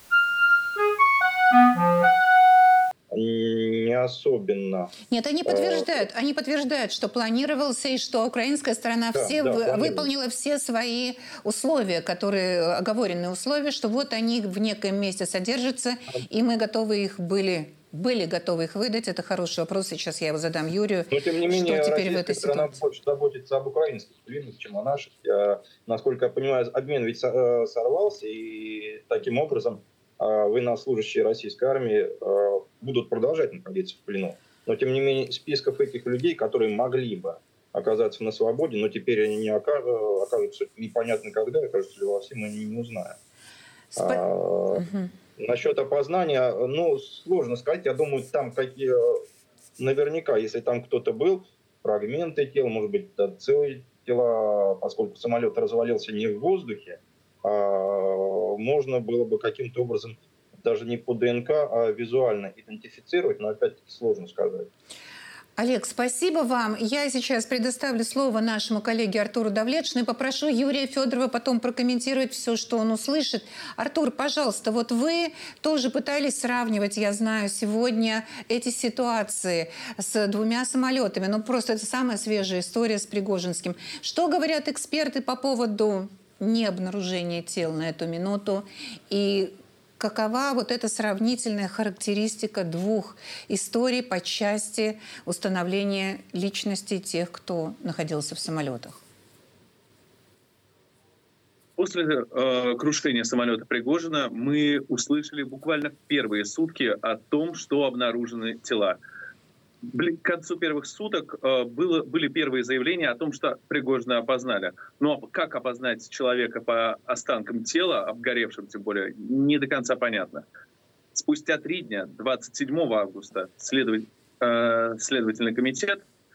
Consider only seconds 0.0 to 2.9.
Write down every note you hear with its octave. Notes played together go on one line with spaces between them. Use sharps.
F6
G#4
C#6
F#5
B3
F3
F#5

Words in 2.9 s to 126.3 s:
не особенно. Нет, они подтверждают, они подтверждают, что планировался и что украинская сторона да, все да, выполнила все свои условия, которые оговоренные условия, что вот они в некоем месте содержатся, и мы готовы их были были готовы их выдать? Это хороший вопрос. Сейчас я его задам Юрию. Но, тем не менее, что теперь в этой страна ситуации? больше заботится об украинских пленных, чем о наших. Я, насколько я понимаю, обмен ведь э, сорвался, и таким образом э, военнослужащие российской армии э, будут продолжать находиться в плену. Но, тем не менее, списков этих людей, которые могли бы оказаться на свободе, но теперь они не окажутся непонятно когда, окажутся ли во всем, мы не узнаем. Спа... А, угу. Насчет опознания, ну, сложно сказать. Я думаю, там какие... Наверняка, если там кто-то был, фрагменты тел, может быть, целые тела, поскольку самолет развалился не в воздухе, а можно было бы каким-то образом даже не по ДНК, а визуально идентифицировать, но опять-таки сложно сказать. Олег, спасибо вам. Я сейчас предоставлю слово нашему коллеге Артуру Давлетшину и попрошу Юрия Федорова потом прокомментировать все, что он услышит. Артур, пожалуйста, вот вы тоже пытались сравнивать, я знаю, сегодня эти ситуации с двумя самолетами. Ну, просто это самая свежая история с Пригожинским. Что говорят эксперты по поводу необнаружения тел на эту минуту и какова вот эта сравнительная характеристика двух историй по части установления личности тех, кто находился в самолетах? После э, крушения самолета Пригожина мы услышали буквально первые сутки о том, что обнаружены тела к концу первых суток э, было, были первые заявления о том, что Пригожина опознали. Но как опознать человека по останкам тела, обгоревшим тем более, не до конца понятно. Спустя три дня, 27 августа, следователь, э, следовательный комитет